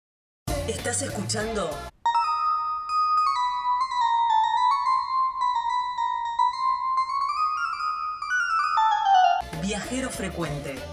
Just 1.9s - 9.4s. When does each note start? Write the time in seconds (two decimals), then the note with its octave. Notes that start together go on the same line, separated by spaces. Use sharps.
2.06 A#5
2.15 E6
2.24 D#6
2.89 D#6
3.17 D#6
3.27 C#6
3.36 B5
3.81 C6
3.91 B5
4.01 A#5
4.30 A5
4.44 A#5
4.57 B5
4.71 C#6
4.86 C6
5.41 B5
5.55 A#5
5.70 B5
5.98 A#5
6.25 A#5
6.39 B5
6.53 C6
6.97 C6
7.09 C#6
7.21 C#6
7.29 D6
7.37 D#6
7.57 F6
7.65 E6
7.73 D6
7.80 D#6
8.22 D6
8.30 F#6
8.40 F6
8.50 E6
8.59 D6
8.64 D#6
8.77 A5
8.91 G#5
9.05 G5
9.14 F#5
9.24 F5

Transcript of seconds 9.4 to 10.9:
Viajero Frecuente.